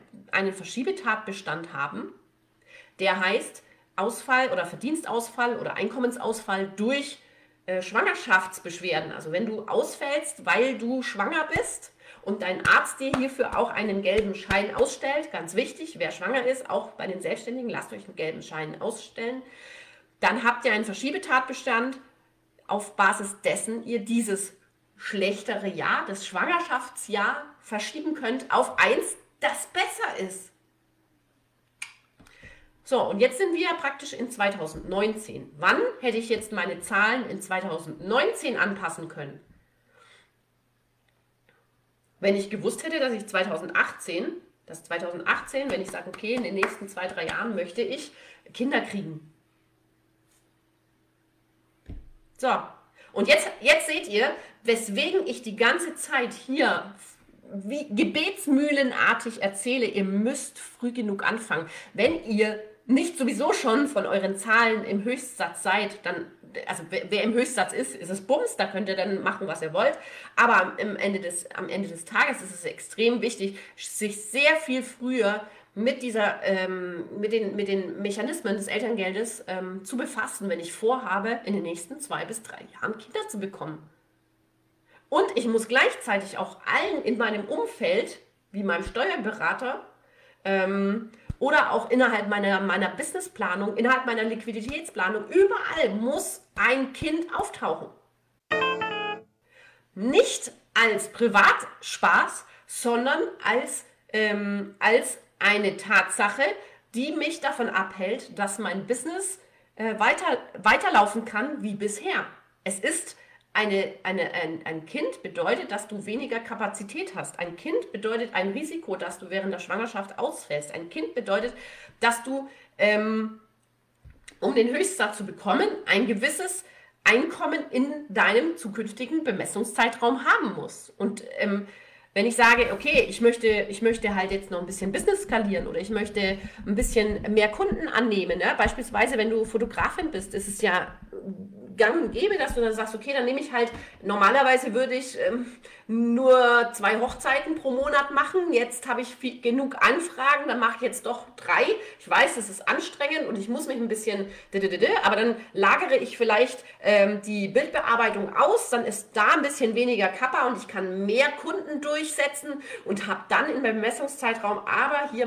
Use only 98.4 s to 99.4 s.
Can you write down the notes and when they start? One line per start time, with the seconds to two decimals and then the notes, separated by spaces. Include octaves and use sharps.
98.51 A2 F3 A3 D4 D#5
98.61 C5
98.81 A4
98.91 G#4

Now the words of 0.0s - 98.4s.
einen Verschiebetatbestand haben, der heißt Ausfall oder Verdienstausfall oder Einkommensausfall durch äh, Schwangerschaftsbeschwerden. Also wenn du ausfällst, weil du schwanger bist, und dein Arzt dir hierfür auch einen gelben Schein ausstellt, ganz wichtig, wer schwanger ist, auch bei den Selbstständigen, lasst euch einen gelben Schein ausstellen, dann habt ihr einen Verschiebetatbestand, auf Basis dessen ihr dieses schlechtere Jahr, das Schwangerschaftsjahr, verschieben könnt auf eins, das besser ist. So, und jetzt sind wir praktisch in 2019. Wann hätte ich jetzt meine Zahlen in 2019 anpassen können? Wenn ich gewusst hätte, dass ich 2018, dass 2018, wenn ich sage, okay, in den nächsten zwei, drei Jahren möchte ich Kinder kriegen. So, und jetzt, jetzt seht ihr, weswegen ich die ganze Zeit hier wie gebetsmühlenartig erzähle, ihr müsst früh genug anfangen. Wenn ihr nicht sowieso schon von euren Zahlen im Höchstsatz seid, dann, also wer, wer, im Höchstsatz ist, ist es Bums, da könnt ihr dann machen, was ihr wollt. Aber am Ende des, am Ende des Tages ist es extrem wichtig, sich sehr viel früher mit dieser, ähm, mit, den, mit den Mechanismen des Elterngeldes ähm, zu befassen, wenn ich vorhabe, in den nächsten zwei bis drei Jahren Kinder zu bekommen. Und ich muss gleichzeitig auch allen in meinem Umfeld, wie meinem Steuerberater, ähm, oder auch innerhalb meiner, meiner Businessplanung, innerhalb meiner Liquiditätsplanung, überall muss ein Kind auftauchen.